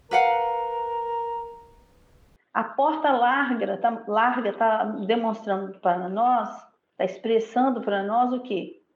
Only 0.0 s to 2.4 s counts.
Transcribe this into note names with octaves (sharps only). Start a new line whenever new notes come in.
A#4 B4 F5 F#5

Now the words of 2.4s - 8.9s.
A porta larga está larga, tá demonstrando para nós, está expressando para nós o que?